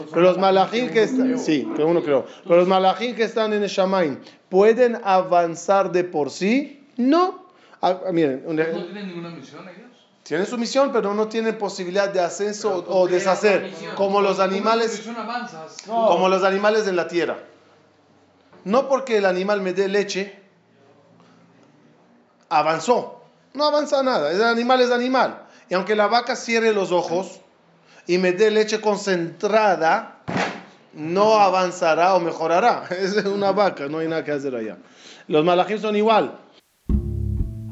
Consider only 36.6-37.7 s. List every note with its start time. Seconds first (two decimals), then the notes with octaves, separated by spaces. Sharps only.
36.89 C#2 G#2
37.39 A2